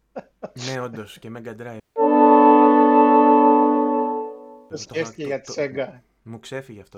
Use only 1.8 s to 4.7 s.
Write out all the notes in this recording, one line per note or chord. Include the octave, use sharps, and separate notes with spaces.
B3 D4 A4 C#5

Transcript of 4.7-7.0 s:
Το σκέφτηκε για τη Sega. Μου ξέφυγε αυτό.